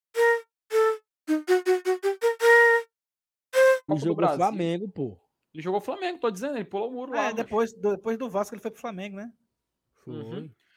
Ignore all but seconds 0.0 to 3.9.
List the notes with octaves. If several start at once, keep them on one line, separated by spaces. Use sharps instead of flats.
A#4
A4
D#4
F#4
F#4
F#4
G4
A#4
A#4
C5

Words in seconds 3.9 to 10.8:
Copa do jogou Brasil. Flamengo, pô. Ele jogou Flamengo, tô dizendo, ele pulou o muro lá. É, depois do, depois do Vasco ele foi pro Flamengo, né? Foi. Uhum.